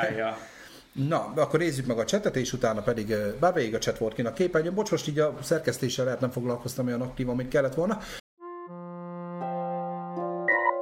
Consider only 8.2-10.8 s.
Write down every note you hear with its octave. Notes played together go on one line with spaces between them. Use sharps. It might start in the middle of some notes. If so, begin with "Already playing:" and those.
F4
F3
C5 E5 G5
F4 D5
F4 B4 C#5 A#5 B5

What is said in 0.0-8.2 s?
AI-ja. Na, akkor nézzük meg a csetet, és utána pedig, bár végig a chat volt kint a képernyőn, bocs, most így a szerkesztéssel lehet nem foglalkoztam olyan aktívan, mint kellett volna,